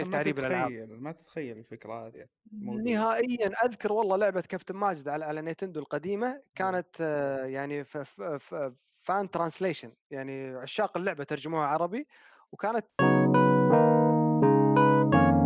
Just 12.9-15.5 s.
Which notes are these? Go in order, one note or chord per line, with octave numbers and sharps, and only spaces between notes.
C#3 F#3 B3 D#4 C#5
B4
D#3 A#3 D#4
C#3 G#3 D#4
B4
F2 D#3 A#3 C#4 C#5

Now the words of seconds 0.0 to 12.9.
تعريب الألعاب. تتخيل ما تتخيل الفكرة هذه موجودة نهائيا أذكر والله لعبة كابتن ماجد على على نينتندو القديمة كانت آه، يعني fan translation يعني عشاق اللعبة ترجموها عربي وكانت